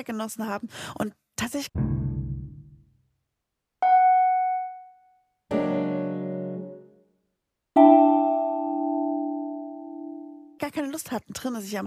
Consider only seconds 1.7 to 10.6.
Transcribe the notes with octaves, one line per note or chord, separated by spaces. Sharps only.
F#1 C2 A2 D3
F#5
C#3 F#3 G#3 A#3 C4 D4
D4 E4 E5 G5 A5